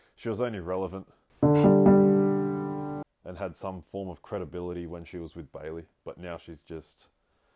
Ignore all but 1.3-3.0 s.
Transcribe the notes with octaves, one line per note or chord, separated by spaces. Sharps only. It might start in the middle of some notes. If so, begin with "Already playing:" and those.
D3
G3
G3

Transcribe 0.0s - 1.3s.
she was only relevant